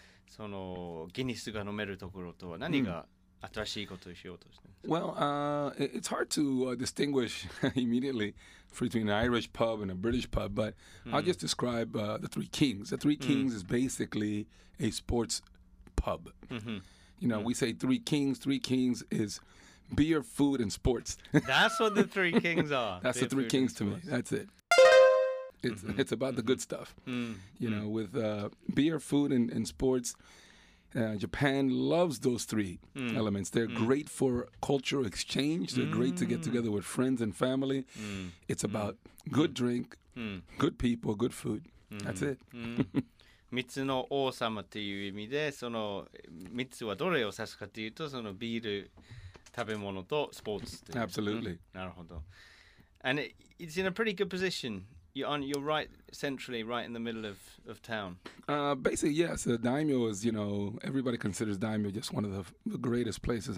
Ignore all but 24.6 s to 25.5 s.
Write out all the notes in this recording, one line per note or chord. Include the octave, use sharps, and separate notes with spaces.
F5
C5
D#5
C5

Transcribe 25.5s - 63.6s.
It's it's about the good stuff. You know, with uh, beer, food, and, and sports. Uh, Japan loves those three elements. They're great for cultural exchange. They're great to get together with friends and family. It's about good drink, good people, good food. That's it. 三つの王様っていう意味でその三つはどれを指すかというとそのビール 食べ物とスポーツっていう Absolutely. うんなるほど and it, it's in a pretty good position you're on you're right centrally right in the middle of, of town Uh, basically, yes. Uh, Daimyo is, you know, everybody considers Daimyo just one of the, the greatest places